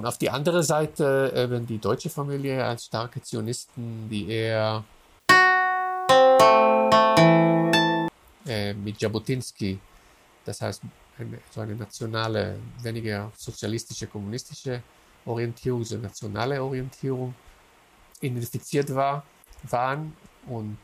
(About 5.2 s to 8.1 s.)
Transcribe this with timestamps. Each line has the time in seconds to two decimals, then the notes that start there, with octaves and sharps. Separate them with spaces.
5.29 F#4
6.09 C4
6.40 A3
6.92 A3
7.17 E3
7.73 A5